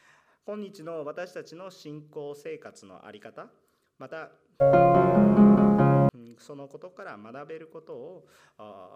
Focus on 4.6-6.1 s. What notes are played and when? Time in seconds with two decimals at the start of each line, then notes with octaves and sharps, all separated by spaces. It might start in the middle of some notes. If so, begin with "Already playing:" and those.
Already playing: C#3 A#4 C#5 D#5 F5
4.73 F3 F4
4.94 F#2
5.15 G#3
5.37 G#3
5.57 G#3
5.78 C#3 F4